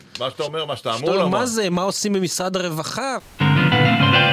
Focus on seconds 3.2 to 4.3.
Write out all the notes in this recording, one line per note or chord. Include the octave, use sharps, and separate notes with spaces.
G2 D3 G#3 C4 A#4
C#3 F3 B3 D4
A#2 D3 E4 B4 F5 F#5
A3 A#3 C4 F5
G#2 C#3 C#4 C5 D5 C6
F4 B4 C5 D5 F5 G5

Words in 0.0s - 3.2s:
מה שאתה אומר, מה שאתה אמור לומר. מה זה, מה עושים במשרד הרווחה?